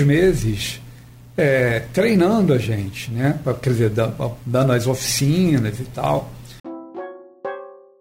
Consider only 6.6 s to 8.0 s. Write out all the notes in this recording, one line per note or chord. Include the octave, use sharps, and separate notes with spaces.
C4 E4
F4 F#4 C#5
G4 C5 C#5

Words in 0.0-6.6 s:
meses é, treinando a gente, né? Quer dizer, dando as oficinas e tal,